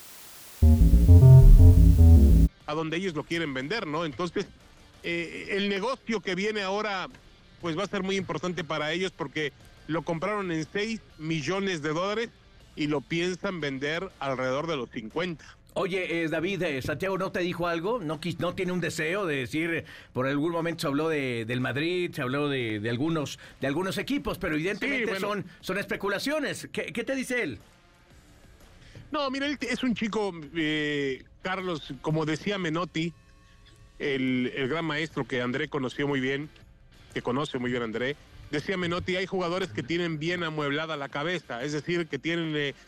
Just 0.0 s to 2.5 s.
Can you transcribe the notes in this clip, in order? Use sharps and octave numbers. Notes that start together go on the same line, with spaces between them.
D#2
A1
A#1
F2
C3
D1
F2
A1
E2
C#2
A1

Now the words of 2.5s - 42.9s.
a donde ellos lo quieren vender, ¿no? Entonces, eh, el negocio que viene ahora, pues va a ser muy importante para ellos porque lo compraron en 6 millones de dólares y lo piensan vender alrededor de los 50. Oye, eh, David, eh, Santiago no te dijo algo, no, no tiene un deseo de decir, eh, por algún momento se habló de, del Madrid, se habló de, de algunos, de algunos equipos, pero evidentemente Sí, bueno. son, son especulaciones. ¿Qué, qué te dice él? No, mira, él es un chico, eh, Carlos, como decía Menotti, el, el gran maestro que André conoció muy bien, que conoce muy bien a André, decía Menotti, hay jugadores que tienen bien amueblada la cabeza, es decir, que, tienen, eh,